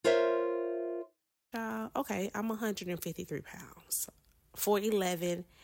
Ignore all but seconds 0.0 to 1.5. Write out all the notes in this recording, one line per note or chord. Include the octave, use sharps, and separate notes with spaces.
F4 A#4 C5 C#5 E5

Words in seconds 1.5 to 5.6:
y'all. Okay, I'm 153 pounds, 411